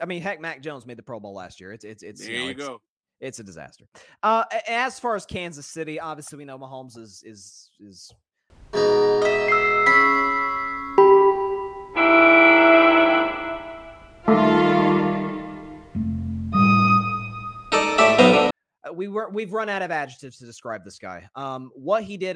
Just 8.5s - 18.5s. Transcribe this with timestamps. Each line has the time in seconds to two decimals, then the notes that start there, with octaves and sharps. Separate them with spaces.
8.73 G#2 B2 D#4
9.22 D#5 E5
9.48 E6 C7
9.86 C#4 B5
10.98 G4 B5
11.96 D#2 G#2 D4 E4 E5
14.28 D#3 G3 A3 F4 A4 F5
15.95 F1 A3
16.54 A2 G3 D#6
17.72 D#4 A4 D5
17.98 A2 G4 D5 E5
18.19 B1 B3 C5 A#5 D#6
18.34 D3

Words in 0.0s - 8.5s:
I mean, heck, Mac Jones made the Pro Bowl last year. It's it's it's. There you, know, you go. It's a disaster. Uh, as far as Kansas City, obviously we know Mahomes is is is